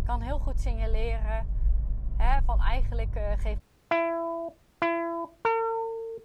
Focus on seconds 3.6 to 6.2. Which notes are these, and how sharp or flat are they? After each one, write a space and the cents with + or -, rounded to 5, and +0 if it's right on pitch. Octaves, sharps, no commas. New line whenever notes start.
E4 +25
E4 +35
A#4 -45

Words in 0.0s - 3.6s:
kan heel goed signaleren hè, van eigenlijk uh, geeft